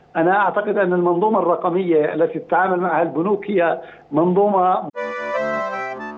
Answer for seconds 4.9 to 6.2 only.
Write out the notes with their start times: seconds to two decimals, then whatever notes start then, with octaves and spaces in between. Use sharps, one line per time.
4.96 D2 B4 D5
5.15 D2
5.34 D2 C5 E5
5.53 G3
5.72 C3 E5 G5
5.91 D2
5.99 A5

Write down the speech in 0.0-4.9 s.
أنا أعتقد أن المنظومة الرقمية التي تتعامل معها البنوك هي منظومة